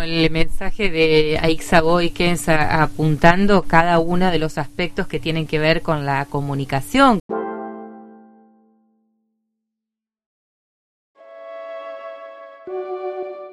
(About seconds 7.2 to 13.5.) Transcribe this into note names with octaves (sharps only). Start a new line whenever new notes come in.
A3 E4 G4 A4 C5 F5
C#5 E5
F#4 D5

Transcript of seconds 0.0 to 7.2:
el mensaje de Aixa es apuntando cada uno de los aspectos que tienen que ver con la comunicación,